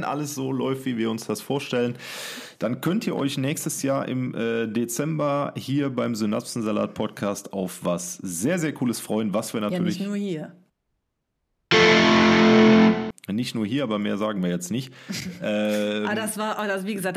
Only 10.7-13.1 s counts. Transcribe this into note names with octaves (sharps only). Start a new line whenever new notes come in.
F3 A3